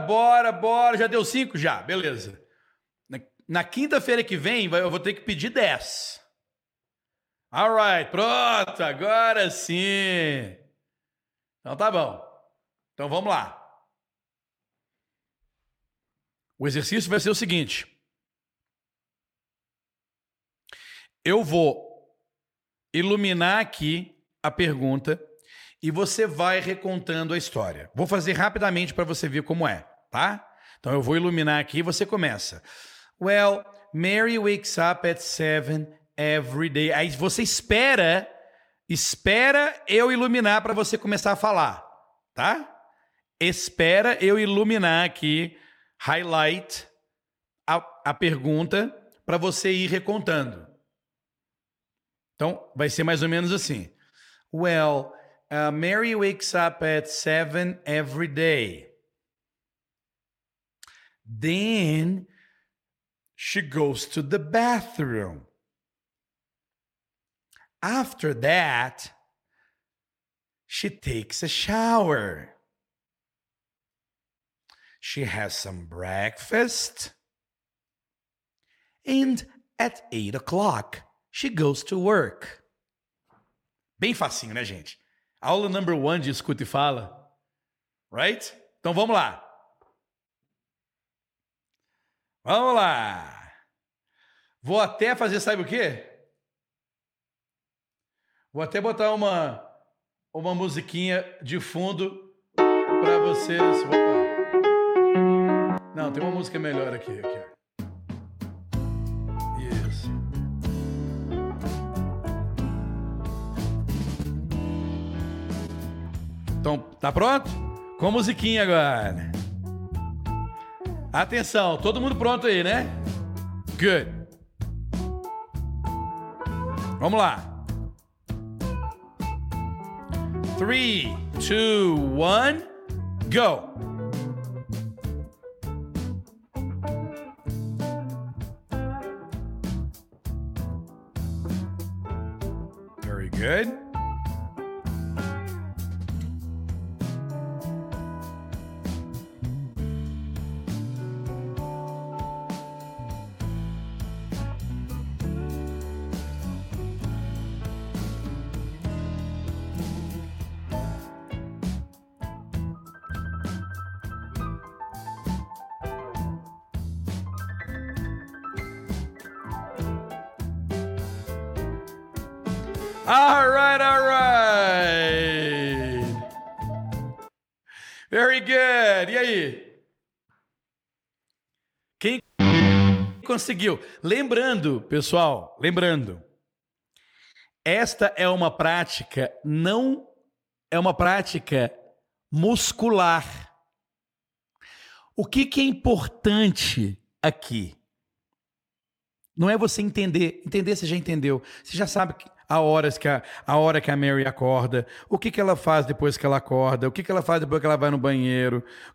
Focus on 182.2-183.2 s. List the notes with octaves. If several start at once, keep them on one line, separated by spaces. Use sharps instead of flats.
G2
E3
G2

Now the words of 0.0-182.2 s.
bora, bora. Já deu cinco? Já, beleza. Na, na quinta-feira que vem, eu vou ter que pedir dez. Alright, pronto, agora sim. Então tá bom. Então vamos lá. O exercício vai ser o seguinte. Eu vou iluminar aqui a pergunta e você vai recontando a história. Vou fazer rapidamente para você ver como é, tá? Então eu vou iluminar aqui e você começa. Well, Mary wakes up at seven every day. Aí você espera, espera eu iluminar para você começar a falar, tá? Espera eu iluminar aqui, highlight a, a pergunta para você ir recontando. Então, vai ser mais ou menos assim. Well, uh, Mary wakes up at seven every day. Then she goes to the bathroom. After that, she takes a shower. She has some breakfast. And at eight o'clock, she goes to work. Bem facinho, né, gente? Aula number one de escuta e fala. Right? Então vamos lá. Vamos lá. Vou até fazer, sabe o quê? Vou até botar uma, uma musiquinha de fundo para vocês. Opa. Não, tem uma música melhor aqui. aqui. Então, tá pronto? Com musiquinha agora. Atenção, todo mundo pronto aí, né? Good. Vamos lá. Three, two, one, go. Quem